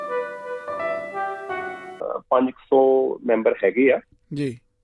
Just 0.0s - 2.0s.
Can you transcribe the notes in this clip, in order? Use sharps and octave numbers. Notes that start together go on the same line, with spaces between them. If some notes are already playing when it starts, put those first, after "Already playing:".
Already playing: D5
B4
B4
D5
E5
G4
F#4 F#5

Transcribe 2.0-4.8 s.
500 ਮੈਂਬਰ ਹੈਗੇ ਆ। ਜੀ।